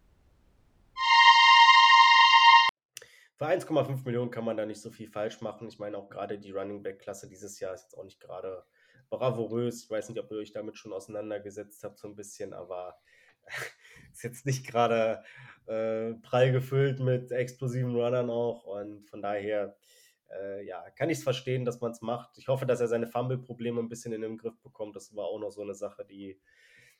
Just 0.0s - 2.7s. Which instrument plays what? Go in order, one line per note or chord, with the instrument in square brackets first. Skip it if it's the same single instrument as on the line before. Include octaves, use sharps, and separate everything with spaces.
[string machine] A#5 C6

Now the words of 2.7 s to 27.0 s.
Für 1,5 Millionen kann man da nicht so viel falsch machen. Ich meine, auch gerade die Running Back-Klasse dieses Jahr ist jetzt auch nicht gerade bravourös. Ich weiß nicht, ob ihr euch damit schon auseinandergesetzt habt, so ein bisschen, aber ist jetzt nicht gerade äh, prall gefüllt mit explosiven Runnern auch. Und von daher, äh, ja, kann ich es verstehen, dass man es macht. Ich hoffe, dass er seine Fumble-Probleme ein bisschen in den Griff bekommt. Das war auch noch so eine Sache, die